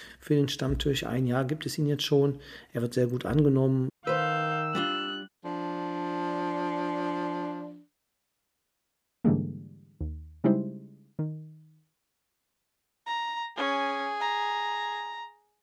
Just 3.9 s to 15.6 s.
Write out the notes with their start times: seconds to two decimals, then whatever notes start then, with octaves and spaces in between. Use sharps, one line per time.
4.07 D#3 B4 C5 F5 E6 G6
4.75 G3 D4 F4 F#6
5.44 F3 D4
9.24 G#2 D3 E3 G3 G#3 A#3
10.01 D#2
10.44 C#3 G3 G#3 D#4 E4 C5
11.19 D#3
13.07 A#5
13.57 C#4 G#4
14.20 A#5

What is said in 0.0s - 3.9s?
für den Stammtisch. Ein Jahr gibt es ihn jetzt schon. Er wird sehr gut angenommen.